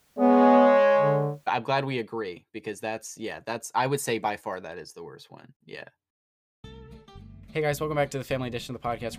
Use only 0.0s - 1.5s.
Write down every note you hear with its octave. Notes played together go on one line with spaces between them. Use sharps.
G#3 B3 C#5
D3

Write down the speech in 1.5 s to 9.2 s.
I'm glad we agree because that's yeah, that's I would say by far that is the worst one. Yeah. Hey guys, welcome back to the family edition of the podcast.